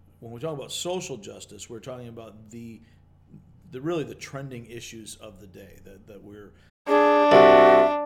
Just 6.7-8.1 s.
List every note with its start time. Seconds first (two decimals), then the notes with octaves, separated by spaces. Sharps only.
6.88 D4 G#4
7.32 C2 F#4 E5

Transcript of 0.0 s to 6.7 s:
when we talk about social justice, we're talking about the the really the trending issues of the day that, that we're